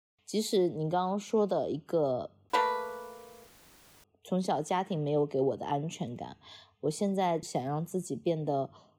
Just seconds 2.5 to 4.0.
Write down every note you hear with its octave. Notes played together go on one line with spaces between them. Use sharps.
A3 A#3 B4